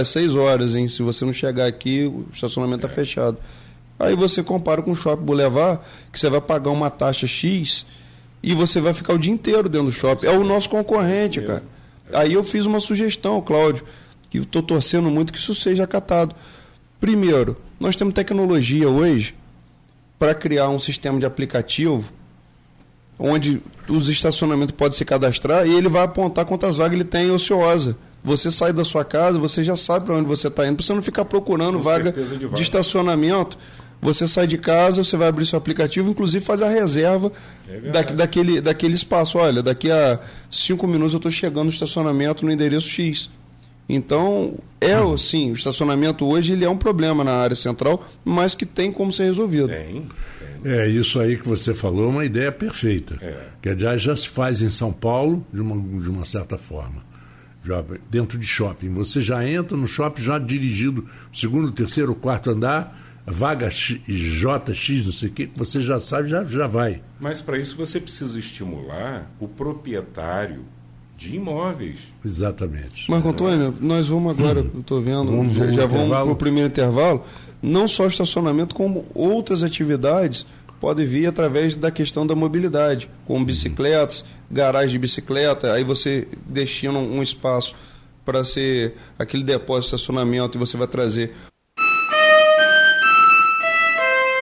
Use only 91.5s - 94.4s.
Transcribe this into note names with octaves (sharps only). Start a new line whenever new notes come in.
E6
D#5
G6
E6
E5
C5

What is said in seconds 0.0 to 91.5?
seis horas, hein? Se você não chegar aqui, o estacionamento está é. fechado. Aí você compara com o shopping Boulevard, que você vai pagar uma taxa X e você vai ficar o dia inteiro dentro do shopping. É o nosso concorrente, cara. Aí eu fiz uma sugestão, Cláudio, que estou torcendo muito que isso seja acatado. Primeiro, nós temos tecnologia hoje para criar um sistema de aplicativo onde os estacionamentos podem se cadastrar e ele vai apontar quantas vagas ele tem ociosa. Você sai da sua casa, você já sabe para onde você está indo, para você não ficar procurando vaga de, vaga de, estacionamento. Você sai de casa, você vai abrir seu aplicativo, inclusive faz a reserva é da, daquele, daquele espaço. Olha, daqui a cinco minutos eu estou chegando no estacionamento no endereço X. Então, é sim, o estacionamento hoje ele é um problema na área central, mas que tem como ser resolvido. Tem, tem. É, isso aí que você falou é uma ideia perfeita. É. Que, aliás, já se faz em São Paulo de uma, de uma certa forma. Já, dentro de shopping. Você já entra no shopping já dirigido, segundo, terceiro, quarto andar, vaga X, JX, não sei o que, você já sabe, já, já vai. Mas para isso você precisa estimular o proprietário de imóveis. Exatamente. Marco Antônio, nós vamos agora, eu estou vendo, vamos, já, já vamos para o primeiro intervalo. Não só estacionamento, como outras atividades podem vir através da questão da mobilidade, como bicicletas, garagem de bicicleta, aí você destina um espaço para ser aquele depósito de estacionamento e você vai trazer